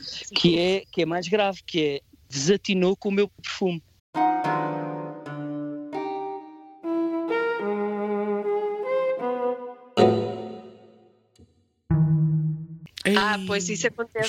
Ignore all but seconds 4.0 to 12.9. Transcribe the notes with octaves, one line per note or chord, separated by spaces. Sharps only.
F3 D#4 F#5
D#3 F3 F#3 G#3 B3 D4
D3
D#4 G4
E4
A#4
G#3
G#4
C5
B3
A2 C3 F3 F#3 B3
D#3 E3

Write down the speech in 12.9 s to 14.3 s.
Ei, ah, pois isso acontece.